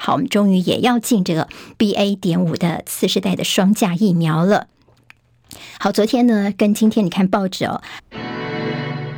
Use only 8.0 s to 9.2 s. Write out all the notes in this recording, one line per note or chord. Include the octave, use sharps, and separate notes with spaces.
B2 D3 E3 A3 F#4